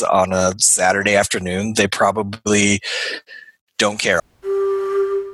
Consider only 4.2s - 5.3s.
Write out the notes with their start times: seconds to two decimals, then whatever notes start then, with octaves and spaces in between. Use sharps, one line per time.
4.44 G4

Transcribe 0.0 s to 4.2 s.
on a Saturday afternoon, they probably don't care.